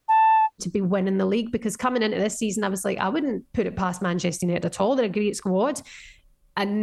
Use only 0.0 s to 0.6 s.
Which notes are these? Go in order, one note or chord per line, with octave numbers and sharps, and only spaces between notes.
A5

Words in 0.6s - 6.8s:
to be winning the league. Because coming into this season, I was like, I wouldn't put it past Manchester United at all. They're a great squad, and